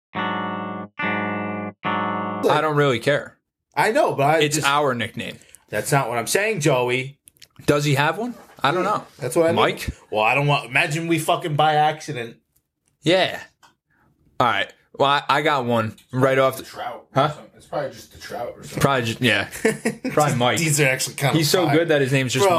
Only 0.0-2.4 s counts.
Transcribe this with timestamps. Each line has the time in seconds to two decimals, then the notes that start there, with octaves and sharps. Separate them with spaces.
0.15 G#2 F#3 D4
0.99 G#2 F#3 D4
1.85 G#2 F#3 D4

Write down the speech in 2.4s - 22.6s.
Like, I don't really care. I know, but I It's just, our nickname. that's not what I'm saying, Joey. Does he have one? I don't know. That's what I mean. Mike? Well, I don't want. Imagine we fucking by accident. Yeah. All right. Well, I, I got one right off the. Trout. Huh? It's probably just the trout or something. Probably just yeah. Probably Mike. These are actually kind of. He's so good that his name's just Bro.